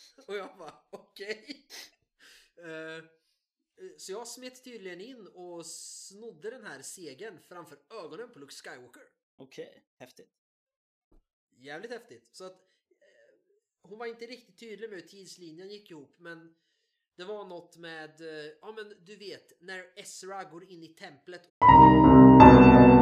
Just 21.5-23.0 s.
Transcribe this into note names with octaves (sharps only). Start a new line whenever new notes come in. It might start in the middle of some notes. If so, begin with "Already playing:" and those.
B5
C2 C3 D#3 A#5
C2 C3 D#3
C2 B2 A5
B2